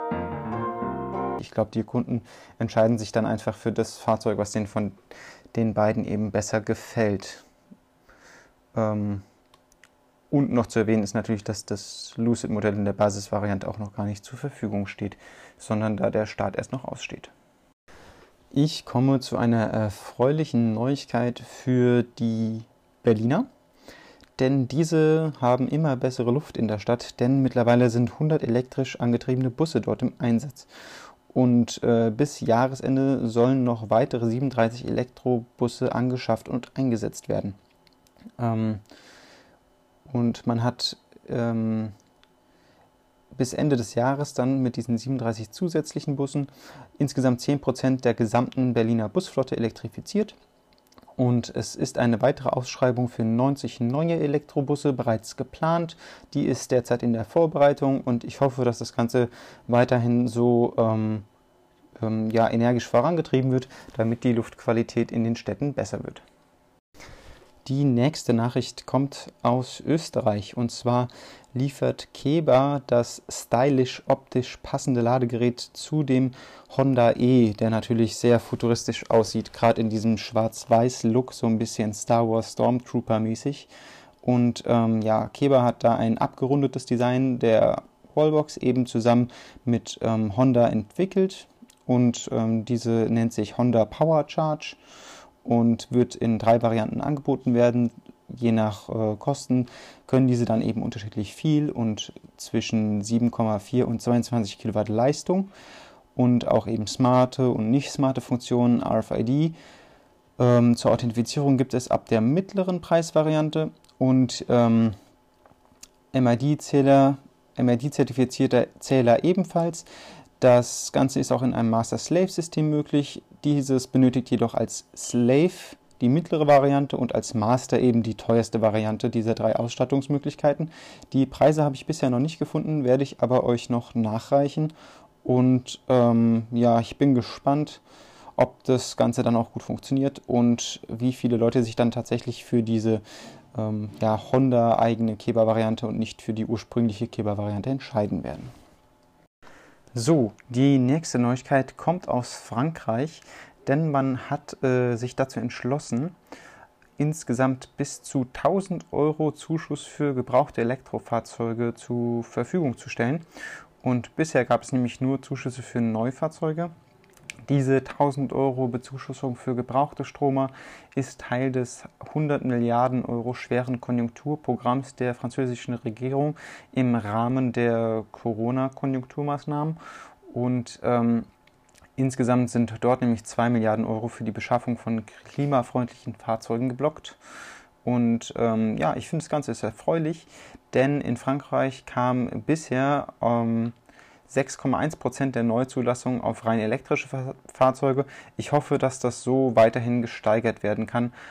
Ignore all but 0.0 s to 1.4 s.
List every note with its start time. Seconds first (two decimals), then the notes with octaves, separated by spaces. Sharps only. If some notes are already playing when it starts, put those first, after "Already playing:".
Already playing: A#3 D#4 A#4 F5
0.11 F2 F3
0.32 D2 D3
0.45 A2
0.52 A#2 A#3 F4 C5
0.81 C2 C3
1.12 G3 C4 F4 A#4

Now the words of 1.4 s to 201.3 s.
Ich glaube, die Kunden entscheiden sich dann einfach für das Fahrzeug, was denen von den beiden eben besser gefällt. Ähm, und noch zu erwähnen ist natürlich, dass das Lucid-Modell in der Basisvariante auch noch gar nicht zur Verfügung steht, sondern da der Start erst noch aussteht. Ich komme zu einer erfreulichen Neuigkeit für die Berliner, denn diese haben immer bessere Luft in der Stadt, denn mittlerweile sind 100 elektrisch angetriebene Busse dort im Einsatz. Und äh, bis Jahresende sollen noch weitere 37 Elektrobusse angeschafft und eingesetzt werden. Ähm, und man hat ähm, bis Ende des Jahres dann mit diesen 37 zusätzlichen Bussen insgesamt 10% der gesamten Berliner Busflotte elektrifiziert. Und es ist eine weitere Ausschreibung für 90 neue Elektrobusse bereits geplant. Die ist derzeit in der Vorbereitung und ich hoffe, dass das Ganze weiterhin so ähm, ähm, ja, energisch vorangetrieben wird, damit die Luftqualität in den Städten besser wird. Die nächste Nachricht kommt aus Österreich. Und zwar liefert Keba das stylisch optisch passende Ladegerät zu dem Honda E, der natürlich sehr futuristisch aussieht, gerade in diesem schwarz-weiß-Look, so ein bisschen Star Wars Stormtrooper mäßig. Und ähm, ja, Keba hat da ein abgerundetes Design der Wallbox eben zusammen mit ähm, Honda entwickelt. Und ähm, diese nennt sich Honda Power Charge und wird in drei Varianten angeboten werden. Je nach äh, Kosten können diese dann eben unterschiedlich viel und zwischen 7,4 und 22 Kilowatt Leistung und auch eben smarte und nicht smarte Funktionen RFID. Ähm, zur Authentifizierung gibt es ab der mittleren Preisvariante und ähm, MID-Zähler, MID-zertifizierter Zähler ebenfalls. Das Ganze ist auch in einem Master-Slave-System möglich. Dieses benötigt jedoch als Slave die mittlere Variante und als Master eben die teuerste Variante dieser drei Ausstattungsmöglichkeiten. Die Preise habe ich bisher noch nicht gefunden, werde ich aber euch noch nachreichen. Und ähm, ja, ich bin gespannt, ob das Ganze dann auch gut funktioniert und wie viele Leute sich dann tatsächlich für diese ähm, ja, Honda-eigene Keba-Variante und nicht für die ursprüngliche Keba-Variante entscheiden werden. So, die nächste Neuigkeit kommt aus Frankreich, denn man hat äh, sich dazu entschlossen, insgesamt bis zu 1000 Euro Zuschuss für gebrauchte Elektrofahrzeuge zur Verfügung zu stellen. Und bisher gab es nämlich nur Zuschüsse für Neufahrzeuge. Diese 1000 Euro Bezuschussung für gebrauchte Stromer ist Teil des 100 Milliarden Euro schweren Konjunkturprogramms der französischen Regierung im Rahmen der Corona-Konjunkturmaßnahmen. Und ähm, insgesamt sind dort nämlich 2 Milliarden Euro für die Beschaffung von klimafreundlichen Fahrzeugen geblockt. Und ähm, ja, ich finde das Ganze ist erfreulich, denn in Frankreich kam bisher ähm, 6,1 Prozent der Neuzulassungen auf rein elektrische Fahrzeuge. Ich hoffe, dass das so weiterhin gesteigert werden kann,